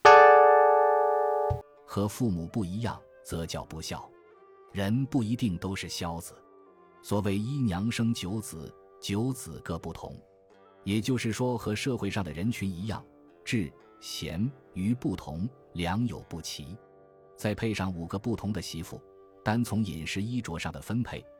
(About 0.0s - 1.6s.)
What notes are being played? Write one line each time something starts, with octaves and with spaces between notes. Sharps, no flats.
G#4 A4 D5 F#5 G#5 A5